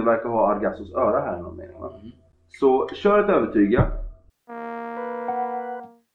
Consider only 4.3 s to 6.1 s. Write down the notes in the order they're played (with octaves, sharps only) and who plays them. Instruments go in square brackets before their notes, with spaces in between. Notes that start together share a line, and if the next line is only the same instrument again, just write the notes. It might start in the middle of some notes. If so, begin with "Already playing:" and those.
[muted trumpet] A#3
[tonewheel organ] B4
[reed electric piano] F#5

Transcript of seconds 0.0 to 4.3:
verkar ha Argassos öra här i någon mening. Va? Så kör ett övertyga.